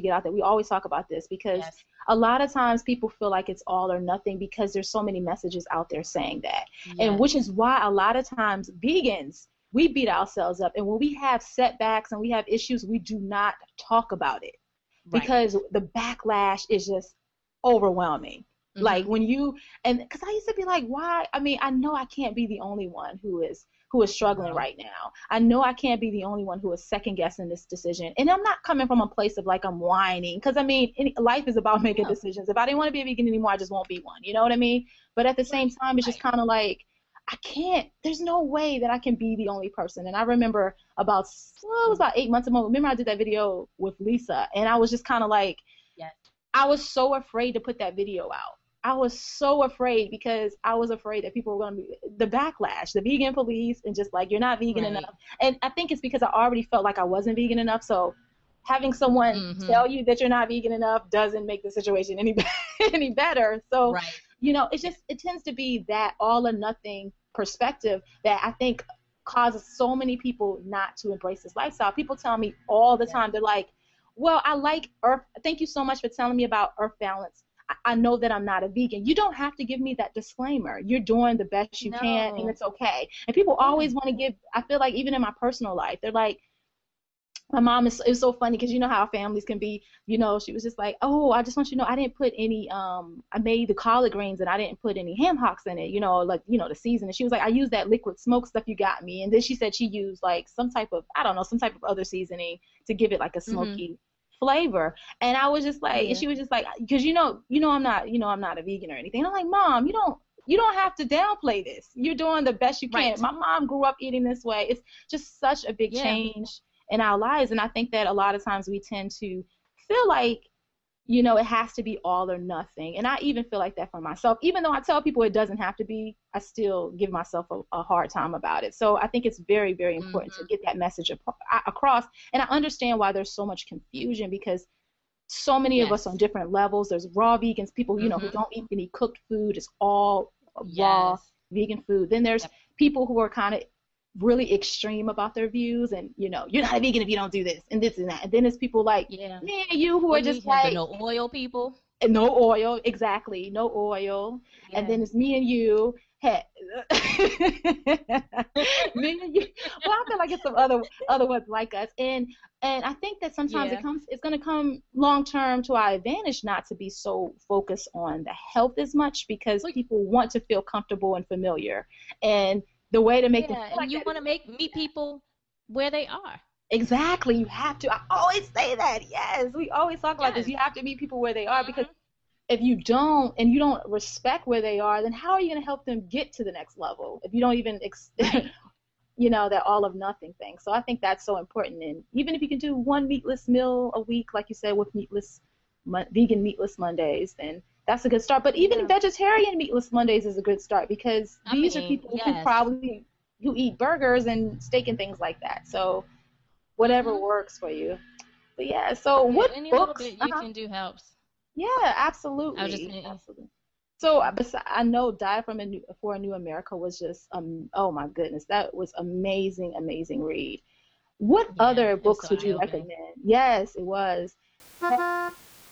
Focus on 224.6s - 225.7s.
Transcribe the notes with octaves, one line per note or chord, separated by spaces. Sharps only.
F4
B3
F4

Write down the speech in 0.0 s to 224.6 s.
get out there. We always talk about this because Yes. a lot of times people feel like it's all or nothing because there's so many messages out there saying that, Yes. and which is why a lot of times vegans we beat ourselves up, and when we have setbacks and we have issues, we do not talk about it Right. because the backlash is just overwhelming. Mhm. Like when you and because I used to be like, why? I mean, I know I can't be the only one who is who is struggling right now. I know I can't be the only one who is second guessing this decision. And I'm not coming from a place of like I'm whining because I mean, any, life is about making No. decisions. If I didn't want to be a vegan anymore, I just won't be one. You know what I mean? But at the same time, it's just kind of like I can't. There's no way that I can be the only person. And I remember about well, it was about eight months ago. Remember I did that video with Lisa, and I was just kind of like. Yes. I was so afraid to put that video out. I was so afraid because I was afraid that people were going to be the backlash, the vegan police, and just like you're not vegan Right. enough. And I think it's because I already felt like I wasn't vegan enough. So having someone Mhm. tell you that you're not vegan enough doesn't make the situation any any better. So Right. You know, it just it tends to be that all or nothing perspective that I think causes so many people not to embrace this lifestyle. People tell me all the time, they're like, "Well, I like Earth. Thank you so much for telling me about Earth Balance. I, I know that I'm not a vegan. You don't have to give me that disclaimer. You're doing the best you can, and it's okay." And people always want to give. I feel like even in my personal life, they're like. My mom is it's so funny because you know how families can be. You know, she was just like, "Oh, I just want you to know I didn't put any. Um, I made the collard greens and I didn't put any ham hocks in it. You know, like you know the season." And she was like, "I used that liquid smoke stuff you got me." And then she said she used like some type of I don't know some type of other seasoning to give it like a smoky flavor. And I was just like, Yeah. and she was just like, because you know, you know, I'm not, you know, I'm not a vegan or anything. And I'm like, Mom, you don't. You don't have to downplay this. You're doing the best you can. Right. My mom grew up eating this way. It's just such a big Yeah. change in our lives. And I think that a lot of times we tend to feel like, you know, it has to be all or nothing. And I even feel like that for myself. Even though I tell people it doesn't have to be, I still give myself a, a hard time about it. So I think it's very, very important to get that message ap- across. And I understand why there's so much confusion because so many of us on different levels. There's raw vegans, people, you know, who Mhm. don't eat any cooked food. It's all raw Yes. vegan food. Then there's Yep. people who are kind of really extreme about their views and you know you're not a vegan if you don't do this and this and that and then it's people like Yeah. me and you who are Well, just like no oil people. and no oil exactly no oil and then it's me and you hey, me and you well i feel like it's some other other ones like us and and i think that sometimes Yeah. it comes it's going to come long term to our advantage not to be so focused on the health as much because people want to feel comfortable and familiar and the way to make yeah, feel like and you want to make meet people where they are. Exactly. You have to. I always say that. Yes. We always talk about this. You have to meet people where they are because Mhm. if you don't and you don't respect where they are, then how are you going to help them get to the next level if you don't even, ex- you know, that all of nothing thing. So I think that's so important. And even if you can do one meatless meal a week, like you said, with meatless, vegan meatless Mondays, then that's a good start. But even Yeah. vegetarian meatless Mondays is a good start because I these are mean, people who probably who eat burgers and steak and things like that. So whatever Mhm. works for you. But yeah, so what Any books? you uh-huh. can do helps. Yeah, absolutely. I was just absolutely. So uh, I know Diet from a New, for a New America was just um oh my goodness that was amazing amazing read. What Yeah, other books would you recommend? Yes, it was.